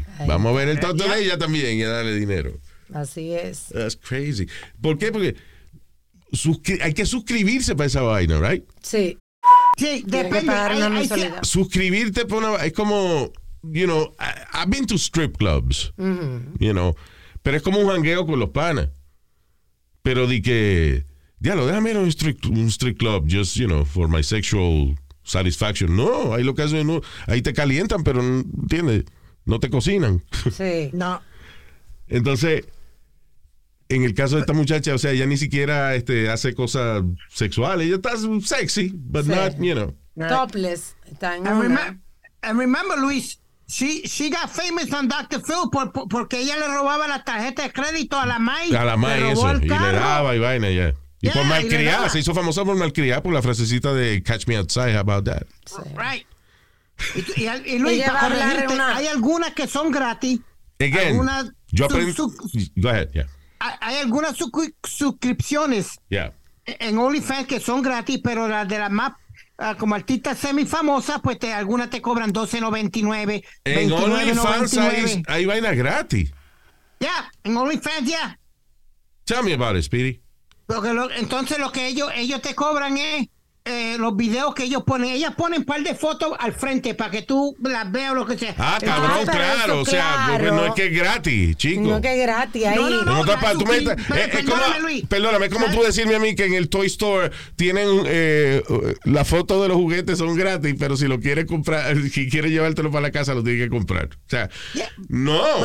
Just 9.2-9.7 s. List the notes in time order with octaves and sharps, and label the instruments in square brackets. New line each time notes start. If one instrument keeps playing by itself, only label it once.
[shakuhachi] B5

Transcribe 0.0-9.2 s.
vamos a ver el toto de ella también y a darle dinero. Así es. That's crazy. ¿Por qué? Porque suscri- hay que suscribirse para esa vaina, right? Sí.